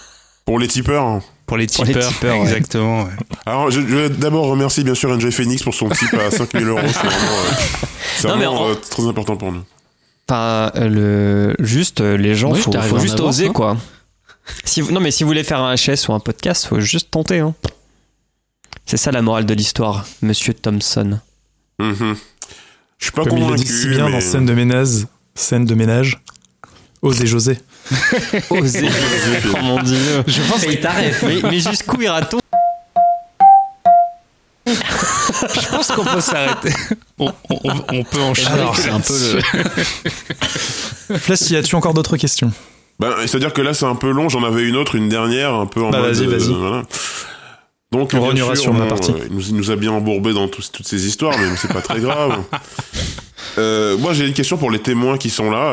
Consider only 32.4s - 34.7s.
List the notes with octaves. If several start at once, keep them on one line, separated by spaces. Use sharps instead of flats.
F5
F5
G5
F5